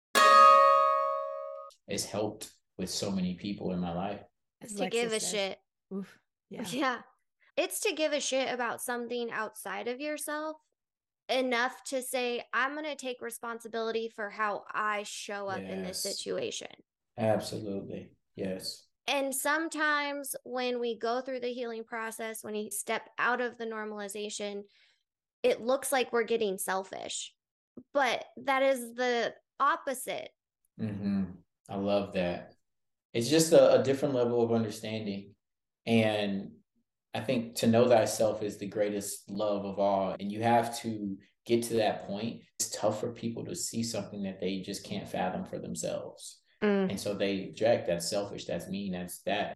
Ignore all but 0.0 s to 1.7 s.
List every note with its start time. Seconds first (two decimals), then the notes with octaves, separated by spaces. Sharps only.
0.15 C#5 D#5